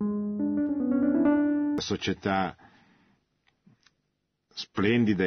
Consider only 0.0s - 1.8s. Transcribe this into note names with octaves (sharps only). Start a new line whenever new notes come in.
G#3
D4
D4
C#4
B3
C#4
D4
E4
D4